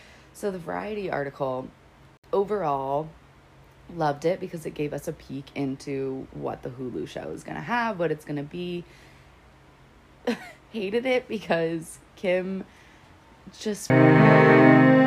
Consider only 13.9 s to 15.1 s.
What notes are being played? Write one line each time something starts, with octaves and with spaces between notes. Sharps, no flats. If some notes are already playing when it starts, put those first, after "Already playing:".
Already playing: C3 D#3
A3
C4